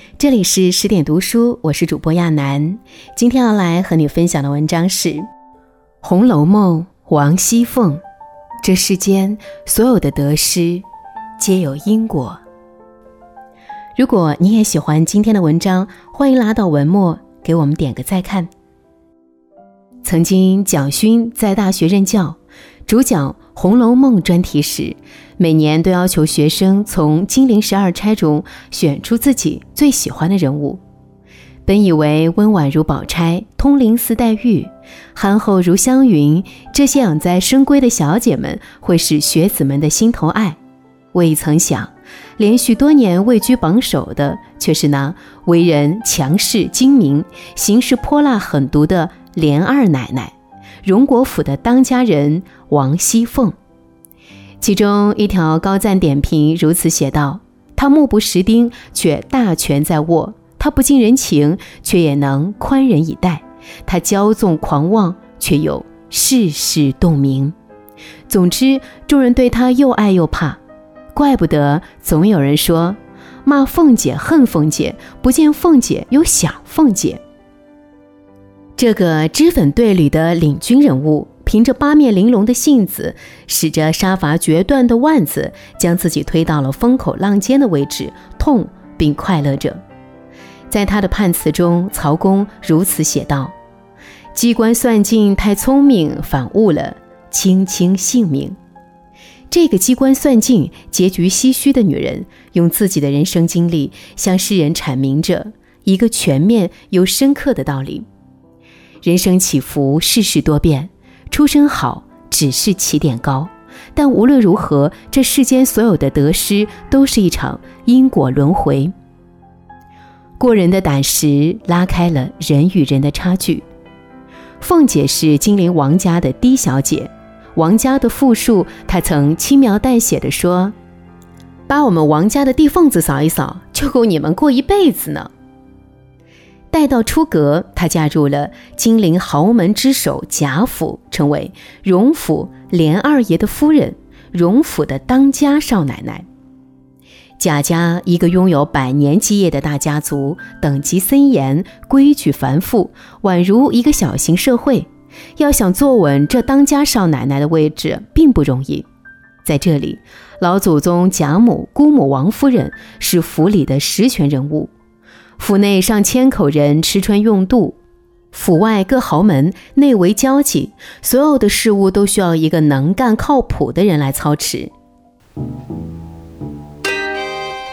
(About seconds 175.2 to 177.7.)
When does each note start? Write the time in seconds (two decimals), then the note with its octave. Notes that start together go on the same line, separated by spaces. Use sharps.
175.37 D2 B2
175.70 A1 E2
176.41 D2
176.85 D#4 G4 D#5 B6
177.15 C5 G5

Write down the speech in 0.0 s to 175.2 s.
这里是十点读书，我是主播亚楠。今天要来和你分享的文章是《红楼梦》王熙凤。这世间所有的得失，皆有因果。如果你也喜欢今天的文章，欢迎拉到文末给我们点个再看。曾经蒋勋在大学任教，主讲《红楼梦》专题时。每年都要求学生从金陵十二钗中选出自己最喜欢的人物。本以为温婉如宝钗、通灵似黛玉、憨厚如湘云这些养在深闺的小姐们会是学子们的心头爱，未曾想，连续多年位居榜首的却是那为人强势精明、行事泼辣狠毒的连二奶奶，荣国府的当家人王熙凤。其中一条高赞点评如此写道：“他目不识丁，却大权在握；他不近人情，却也能宽仁以待；他骄纵狂妄，却又世事洞明。总之，众人对他又爱又怕。怪不得总有人说，骂凤姐恨凤姐，不见凤姐又想凤姐。这个脂粉队里的领军人物。”凭着八面玲珑的性子，使着杀伐决断的腕子，将自己推到了风口浪尖的位置，痛并快乐着。在他的判词中，曹公如此写道：“机关算尽太聪明，反误了卿卿性命。”这个机关算尽、结局唏嘘的女人，用自己的人生经历，向世人阐明着一个全面又深刻的道理：人生起伏，世事多变。出身好只是起点高，但无论如何，这世间所有的得失都是一场因果轮回。过人的胆识拉开了人与人的差距。凤姐是金陵王家的嫡小姐，王家的富庶，她曾轻描淡写的说：“把我们王家的地缝子扫一扫，就够你们过一辈子呢。”待到出阁，她嫁入了金陵豪门之首贾府，成为荣府连二爷的夫人，荣府的当家少奶奶。贾家一个拥有百年基业的大家族，等级森严，规矩繁复，宛如一个小型社会。要想坐稳这当家少奶奶的位置，并不容易。在这里，老祖宗贾母、姑母王夫人是府里的实权人物。府内上千口人吃穿用度，府外各豪门内为交际，所有的事物都需要一个能干靠谱的人来操持。